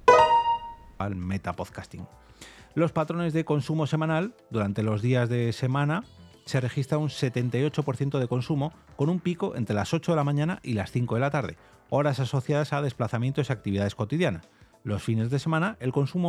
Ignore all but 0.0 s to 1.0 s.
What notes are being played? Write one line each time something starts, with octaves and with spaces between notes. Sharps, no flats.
B4
D#5
A#5